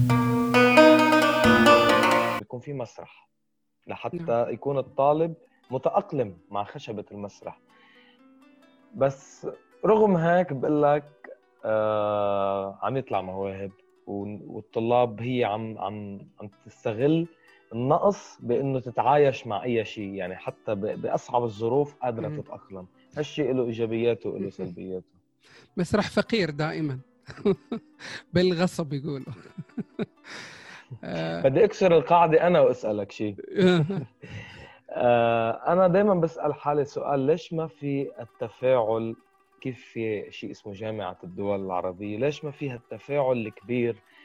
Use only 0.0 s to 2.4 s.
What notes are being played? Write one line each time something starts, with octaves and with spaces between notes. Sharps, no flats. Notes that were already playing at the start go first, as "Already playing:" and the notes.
Already playing: B2
A#3
B3
D#4
D#4
D#4
D4
A#2 B3
D4
F3
F#3
F3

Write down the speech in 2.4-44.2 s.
يكون في مسرح. لحتى نعم. يكون الطالب متأقلم مع خشبة المسرح. بس رغم هيك بقول لك آه عم يطلع مواهب والطلاب هي عم عم عم تستغل النقص بإنه تتعايش مع أي شيء يعني حتى بأصعب الظروف قادرة تتأقلم. هالشيء له إيجابياته وله سلبياته. مسرح فقير دائما. بالغصب يقولوا. بدي أكسر القاعدة أنا وأسألك شيء. آه، أنا دائما بسأل حالي سؤال ليش ما في التفاعل؟ كيف في شيء اسمه جامعة الدول العربية؟ ليش ما في هالتفاعل الكبير